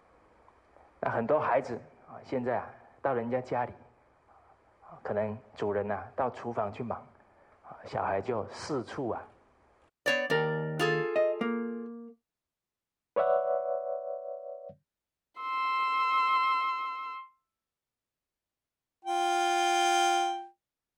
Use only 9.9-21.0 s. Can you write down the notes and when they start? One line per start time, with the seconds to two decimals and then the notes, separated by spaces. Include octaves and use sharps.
10.06 B3 C#5 D5
10.30 D#2 A#4 D5
10.79 F4 G#4 A4
11.16 D#5
11.41 A#3
13.16 B4 C#5 D5 E5 F#5
15.41 C6 E6
19.05 F4 G5